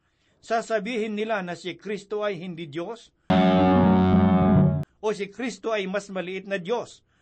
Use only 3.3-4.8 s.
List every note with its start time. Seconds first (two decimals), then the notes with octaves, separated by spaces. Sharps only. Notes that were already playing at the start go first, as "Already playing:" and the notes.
Already playing: F#2 F3 G#3
3.59 D4
3.67 C#4
3.76 B3
3.83 F#3 A3
4.12 F3 G#3
4.42 F#3
4.48 G#3
4.55 D3 F#3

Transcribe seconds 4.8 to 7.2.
o si Kristo ay mas maliit na Diyos